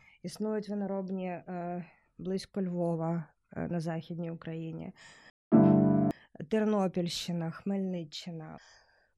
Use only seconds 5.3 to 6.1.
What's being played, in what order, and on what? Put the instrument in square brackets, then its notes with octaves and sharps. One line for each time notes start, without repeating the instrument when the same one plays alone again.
[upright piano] G2 D3 A3 E4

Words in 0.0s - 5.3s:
існують виноробні е, близько Львова е, на Західній Україні,